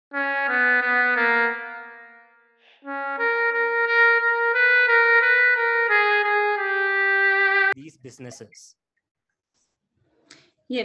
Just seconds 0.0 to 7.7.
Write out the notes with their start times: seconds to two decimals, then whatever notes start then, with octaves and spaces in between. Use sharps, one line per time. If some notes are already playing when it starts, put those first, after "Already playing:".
0.14 C#4
0.48 B3
0.82 B3
1.16 A#3
2.85 C#4
3.19 A#4
3.53 A#4
3.87 A#4
4.20 A#4
4.54 B4
4.88 A#4
5.22 B4
5.56 A#4
5.90 G#4
6.24 G#4
6.58 G4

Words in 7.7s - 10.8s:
these businesses? Yeah,